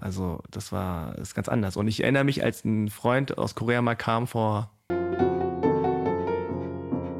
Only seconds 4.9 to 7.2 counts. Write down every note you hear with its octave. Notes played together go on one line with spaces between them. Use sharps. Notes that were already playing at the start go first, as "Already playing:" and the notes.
Already playing: F#2 F3 F4
F4
F2 C#3 F3 F#4
F#4
F2 C3 D#3 F#3 A4
F#4
F#2 F3 A4
A#4
F#2 C#3 F3
F2 C#3 F3